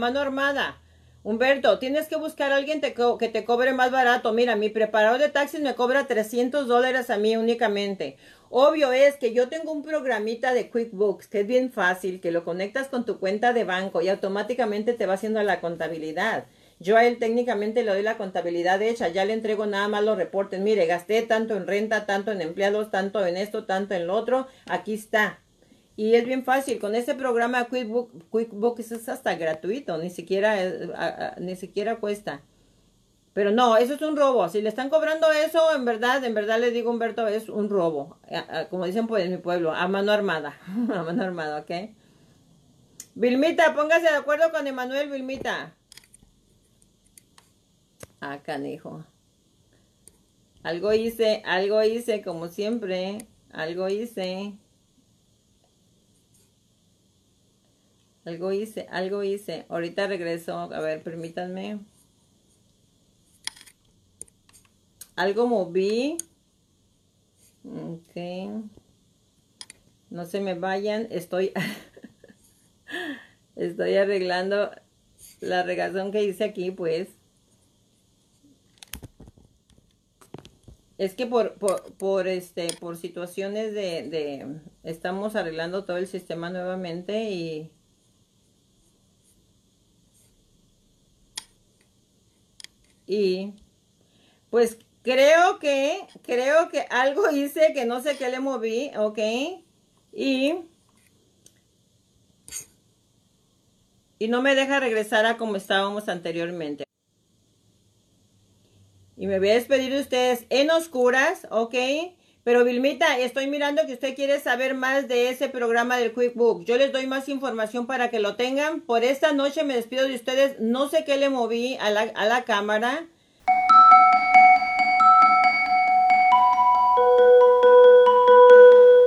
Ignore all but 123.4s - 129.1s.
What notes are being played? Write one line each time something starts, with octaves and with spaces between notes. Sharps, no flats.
F#5
E6
F#5
F#5
F#5
F#5
F#5
E6
F#5
F#5
F#5
F#5
F#5
B5
B5
F#5
B4
B4
B5
B4
B4
B5
B4
B4
B4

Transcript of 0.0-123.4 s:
mano armada. Humberto, tienes que buscar a alguien que te cobre más barato. Mira, mi preparador de taxis me cobra 300 dólares a mí únicamente. Obvio es que yo tengo un programita de QuickBooks que es bien fácil, que lo conectas con tu cuenta de banco y automáticamente te va haciendo la contabilidad. Yo a él técnicamente le doy la contabilidad hecha, ya le entrego nada más los reportes. Mire, gasté tanto en renta, tanto en empleados, tanto en esto, tanto en lo otro. Aquí está. Y es bien fácil, con este programa QuickBooks, QuickBooks es hasta gratuito, ni siquiera, ni siquiera cuesta. Pero no, eso es un robo. Si le están cobrando eso, en verdad, en verdad le digo Humberto, es un robo. Como dicen pues en mi pueblo, a mano armada. a mano armada, ¿ok? Vilmita, póngase de acuerdo con Emanuel Vilmita. Ah, canijo. Algo hice, algo hice, como siempre. Algo hice. Algo hice, algo hice. Ahorita regreso. A ver, permítanme. Algo moví. Ok. No se me vayan. Estoy... estoy arreglando la regazón que hice aquí, pues. Es que por, por, este, por situaciones de, de, estamos arreglando todo el sistema nuevamente y y pues creo que, creo que algo hice que no sé qué le moví, ok, y y no me deja regresar a como estábamos anteriormente. Y me voy a despedir de ustedes en oscuras, ¿ok? Pero Vilmita, estoy mirando que usted quiere saber más de ese programa del QuickBook. Yo les doy más información para que lo tengan. Por esta noche me despido de ustedes. No sé qué le moví a la, a la cámara.